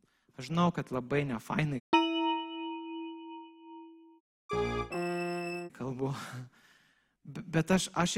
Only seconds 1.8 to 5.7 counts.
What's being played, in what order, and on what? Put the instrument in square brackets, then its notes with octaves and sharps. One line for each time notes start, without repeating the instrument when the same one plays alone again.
[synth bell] E4 A#5 D#7 F#7
[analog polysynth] A#1 G#4 D6
[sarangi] F3 [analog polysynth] E7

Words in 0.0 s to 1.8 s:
Aš žinau, kad labai nefainai